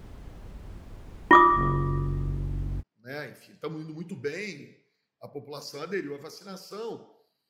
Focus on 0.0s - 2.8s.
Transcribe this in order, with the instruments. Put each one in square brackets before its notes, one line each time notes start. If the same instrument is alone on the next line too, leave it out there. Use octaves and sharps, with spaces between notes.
[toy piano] F4 D6 D#6
[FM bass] F#1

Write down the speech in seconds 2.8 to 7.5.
Né? Enfim, estamos indo muito bem, a população aderiu à vacinação.